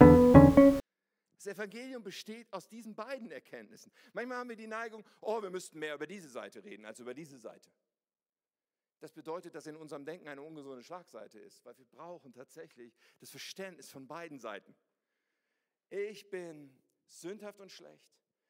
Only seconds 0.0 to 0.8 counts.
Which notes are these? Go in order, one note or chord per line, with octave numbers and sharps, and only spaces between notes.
E2 D3 B3
E2 D3 C#4
C#4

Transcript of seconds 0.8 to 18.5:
Das Evangelium besteht aus diesen beiden Erkenntnissen. Manchmal haben wir die Neigung, oh, wir müssten mehr über diese Seite reden als über diese Seite. Das bedeutet, dass in unserem Denken eine ungesunde Schlagseite ist, weil wir brauchen tatsächlich das Verständnis von beiden Seiten. Ich bin sündhaft und schlecht,